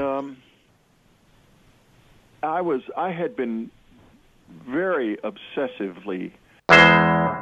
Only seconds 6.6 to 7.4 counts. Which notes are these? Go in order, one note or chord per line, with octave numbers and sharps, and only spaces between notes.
E2 E3 G#3 C5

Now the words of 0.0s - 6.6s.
um, I was I had been very obsessively